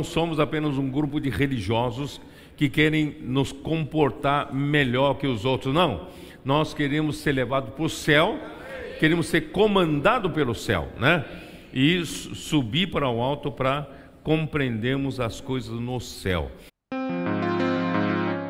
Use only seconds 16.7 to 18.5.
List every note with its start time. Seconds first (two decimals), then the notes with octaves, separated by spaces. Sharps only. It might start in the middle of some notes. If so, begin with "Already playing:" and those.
16.92 C4
17.09 F3
17.26 G#2
17.42 F4
17.60 C4
17.77 F3
17.94 G#2
18.10 F4
18.27 C#4